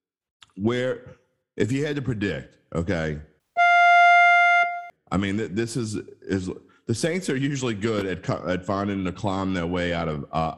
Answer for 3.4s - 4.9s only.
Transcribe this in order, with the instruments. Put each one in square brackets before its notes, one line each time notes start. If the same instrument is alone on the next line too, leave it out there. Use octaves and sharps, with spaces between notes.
[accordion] F5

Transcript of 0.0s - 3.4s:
where, if you had to predict, okay,